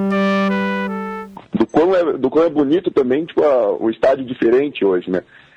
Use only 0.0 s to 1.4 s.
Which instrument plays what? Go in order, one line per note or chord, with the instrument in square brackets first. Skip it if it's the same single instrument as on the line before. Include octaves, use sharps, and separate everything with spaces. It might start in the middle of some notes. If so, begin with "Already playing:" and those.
Already playing: [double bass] G3
[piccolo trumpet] D5
B4
A4